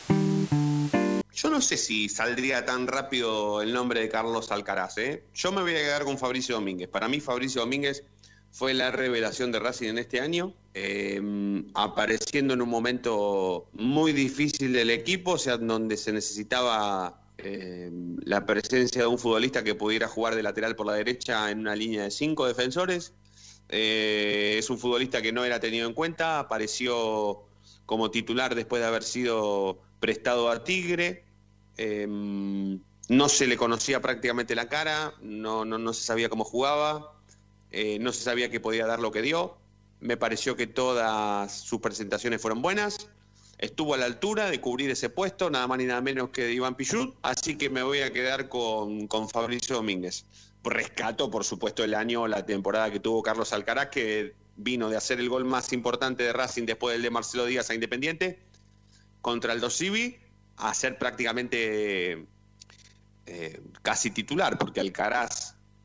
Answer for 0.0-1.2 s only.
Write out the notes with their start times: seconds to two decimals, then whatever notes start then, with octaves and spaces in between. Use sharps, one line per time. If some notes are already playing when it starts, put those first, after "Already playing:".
0.10 D#3 G3
0.52 D3
0.94 G3 A#3 D4 F4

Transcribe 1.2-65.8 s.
Yo no sé si saldría tan rápido el nombre de Carlos Alcaraz. ¿eh? Yo me voy a quedar con Fabricio Domínguez. Para mí, Fabricio Domínguez fue la revelación de Racing en este año, eh, apareciendo en un momento muy difícil del equipo, o sea, donde se necesitaba eh, la presencia de un futbolista que pudiera jugar de lateral por la derecha en una línea de cinco defensores. Eh, es un futbolista que no era tenido en cuenta, apareció como titular después de haber sido prestado a Tigre. Eh, no se le conocía prácticamente la cara, no, no, no se sabía cómo jugaba, eh, no se sabía que podía dar lo que dio. Me pareció que todas sus presentaciones fueron buenas. Estuvo a la altura de cubrir ese puesto, nada más ni nada menos que de Iván Pichut, así que me voy a quedar con, con Fabricio Domínguez. Rescato, por supuesto, el año, la temporada que tuvo Carlos Alcaraz, que vino de hacer el gol más importante de Racing después del de Marcelo Díaz a Independiente, contra el Dosivi, a ser prácticamente eh, casi titular, porque Alcaraz